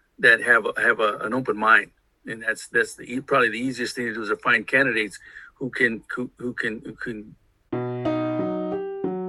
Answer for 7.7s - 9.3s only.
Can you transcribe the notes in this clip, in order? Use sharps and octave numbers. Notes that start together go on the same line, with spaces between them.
B2
D#4
F#3
G4
F#3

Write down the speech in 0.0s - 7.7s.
that have, have a, an open mind. And that's, that's the, probably the easiest thing to do is to find candidates who can, who, who can, who can